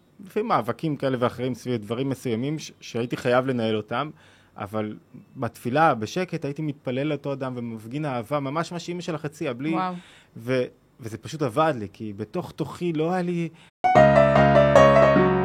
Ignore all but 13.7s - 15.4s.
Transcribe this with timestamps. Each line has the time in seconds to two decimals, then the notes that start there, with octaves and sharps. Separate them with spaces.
13.84 F#5
13.95 C#2 D#5 F5
14.16 D5 E5
14.35 C#2 D#5 F5
14.55 D5 E5
14.75 C#2 C#5 D#5
14.96 E5
15.02 C#5 D#5
15.16 F#3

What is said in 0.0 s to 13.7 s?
לפעמים מאבקים כאלה ואחרים סביב דברים מסוימים ש, שהייתי חייב לנהל אותם, אבל בתפילה, בשקט, הייתי מתפלל לאותו אדם ומפגין אהבה, ממש מה שאימא שלך הציעה, בלי... וואו. ו, וזה פשוט עבד לי, כי בתוך תוכי לא היה לי